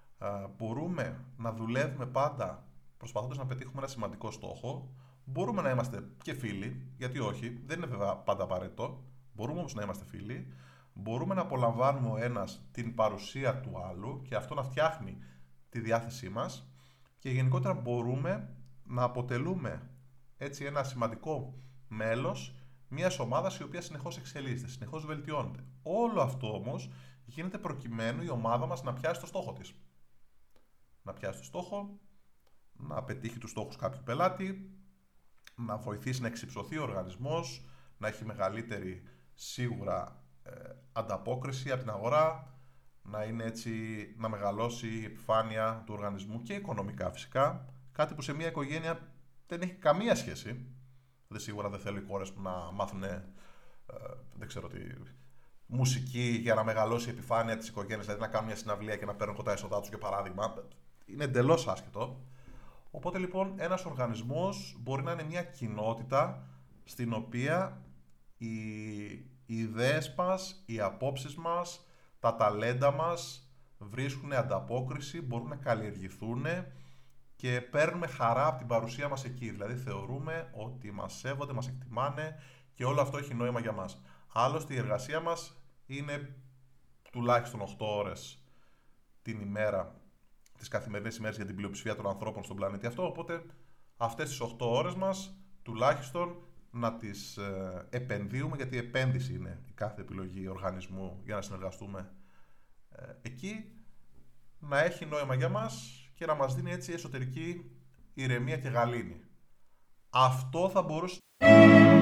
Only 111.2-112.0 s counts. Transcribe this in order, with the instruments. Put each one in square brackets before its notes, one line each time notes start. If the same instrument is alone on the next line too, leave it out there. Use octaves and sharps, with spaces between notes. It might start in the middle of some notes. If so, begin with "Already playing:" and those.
[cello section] A2 E3 G#3 C#4 E4 E5